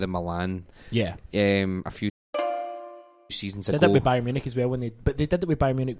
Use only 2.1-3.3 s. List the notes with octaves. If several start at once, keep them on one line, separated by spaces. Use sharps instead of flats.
F4 D5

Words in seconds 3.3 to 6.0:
seasons ago, Did ago. it with Bayern Munich as well when they, but they did it with Bayern Munich